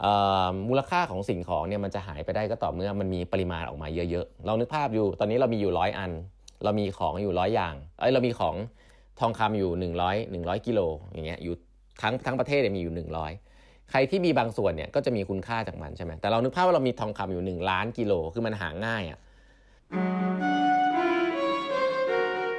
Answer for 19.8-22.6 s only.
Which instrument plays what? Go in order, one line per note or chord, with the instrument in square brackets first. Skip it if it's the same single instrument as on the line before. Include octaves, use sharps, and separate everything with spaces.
[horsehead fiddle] F#3 G#3
D4 F#5
E4 F4
C#5
C5
F#4 A#4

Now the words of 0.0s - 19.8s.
มูลค่าของสิ่งของเนี่ยมันจะหายไปได้ก็ต่อเมื่อมันมีปริมาณออกมาเยอะๆเรานึกภาพอยู่ตอนนี้เรามีอยู่ร้อยอันเรามีของอยู่ร้อยอย่างเอ้ยเรามีของทองคำอยู่ 100 100กิโล อย่างเงี้ยอยู่ ทั้งทั้งประเทศมีอยู่ 100 ใครที่มีบางส่วนเนี่ยก็จะมีคุณค่าจากมันใช่ไหมแต่เรานึกภาพว่าเรามีทองคำอยู่ 1 ล้านกิโลคือมันหาง่ายอะ